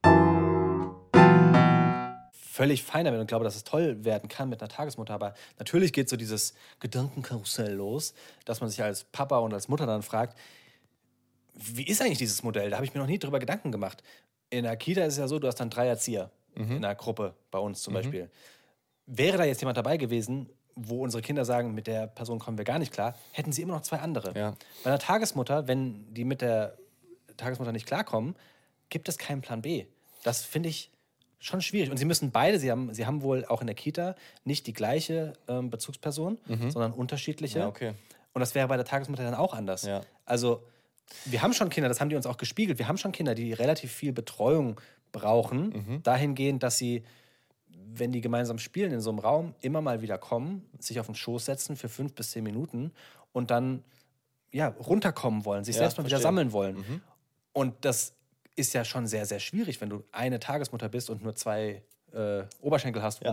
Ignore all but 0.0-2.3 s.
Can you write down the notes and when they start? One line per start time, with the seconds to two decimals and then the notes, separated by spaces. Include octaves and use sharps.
0.04 F#2 E3 F4 A5
1.14 A#2 E3 F#3 B3 F4 G5 A5
1.54 B2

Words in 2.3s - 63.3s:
völlig fein damit und glaube, dass es toll werden kann mit einer Tagesmutter, aber natürlich geht so dieses Gedankenkarussell los, dass man sich als Papa und als Mutter dann fragt, wie ist eigentlich dieses Modell? Da habe ich mir noch nie drüber Gedanken gemacht. In der Kita ist es ja so, du hast dann drei Erzieher Mhm. in einer Gruppe, bei uns zum Beispiel. Wäre da jetzt jemand dabei gewesen, wo unsere Kinder sagen, mit der Person kommen wir gar nicht klar, hätten sie immer noch zwei andere. Ja. Bei einer Tagesmutter, wenn die mit der Tagesmutter nicht klarkommen, gibt es keinen Plan B. Das finde ich schon schwierig. Und sie müssen beide, sie haben, sie haben wohl auch in der Kita nicht die gleiche ähm, Bezugsperson, sondern unterschiedliche. Mhm. Ja, okay. Und das wäre bei der Tagesmutter dann auch anders. Ja. Also, wir haben schon Kinder, das haben die uns auch gespiegelt. Wir haben schon Kinder, die relativ viel Betreuung brauchen, Mhm. dahingehend, dass sie, wenn die gemeinsam spielen in so einem Raum, immer mal wieder kommen, sich auf den Schoß setzen für fünf bis zehn Minuten und dann ja, runterkommen wollen, sich Ja, selbst mal wieder verstehe. sammeln wollen. Und das ist ja schon sehr, sehr schwierig, wenn du eine Tagesmutter bist und nur zwei äh, Oberschenkel hast, wo Ja.